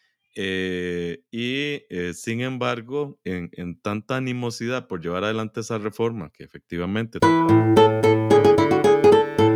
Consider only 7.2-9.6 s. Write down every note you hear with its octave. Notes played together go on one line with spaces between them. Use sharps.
E3 B4
A2
A2 A4
A2 A4
D3 G#4
G#4
D3 E4
F#4
D3 G#4
G#4
D3 A4
A2 A4